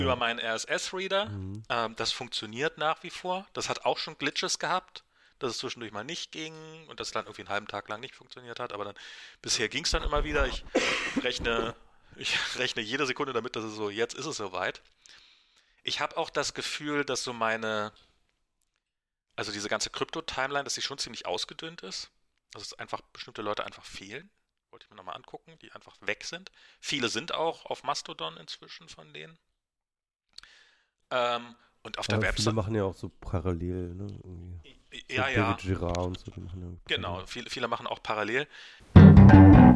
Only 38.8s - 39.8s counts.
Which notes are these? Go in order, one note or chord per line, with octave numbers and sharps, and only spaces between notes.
F#2 D#3 F#3 G3
C2 G2
F#2 D4
E1 B1